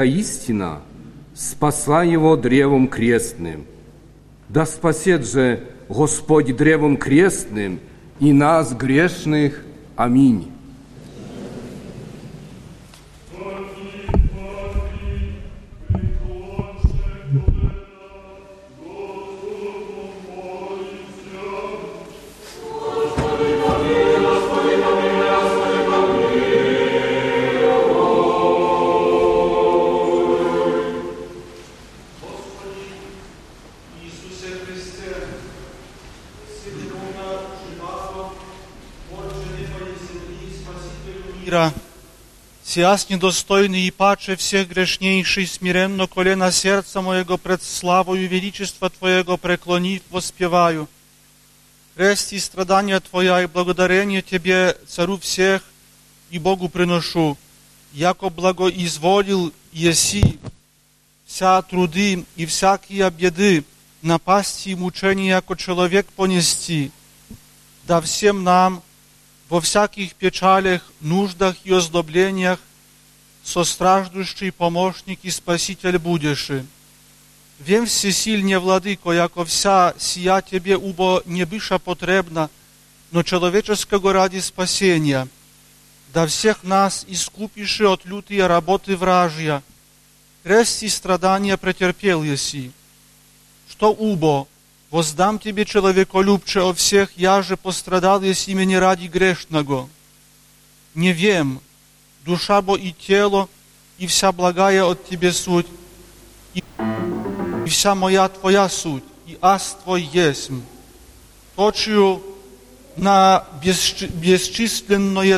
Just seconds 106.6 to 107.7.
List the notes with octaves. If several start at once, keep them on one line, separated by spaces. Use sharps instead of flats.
A2
F3
A1
G2
F2
A#1